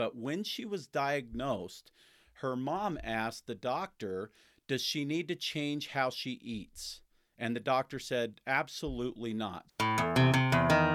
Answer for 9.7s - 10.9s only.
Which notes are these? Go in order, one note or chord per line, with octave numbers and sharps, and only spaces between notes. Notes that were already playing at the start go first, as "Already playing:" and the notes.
A2
E2
C3
C3
E2
D#3